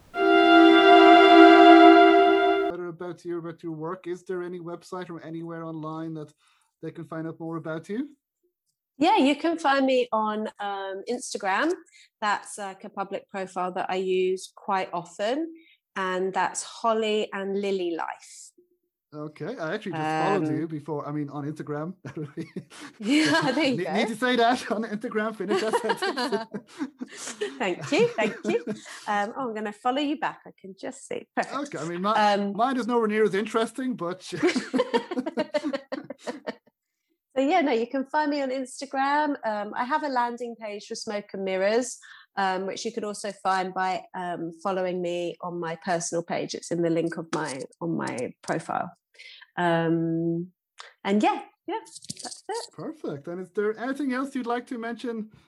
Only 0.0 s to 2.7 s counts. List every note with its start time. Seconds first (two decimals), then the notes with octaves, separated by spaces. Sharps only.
0.18 E4 G4 F5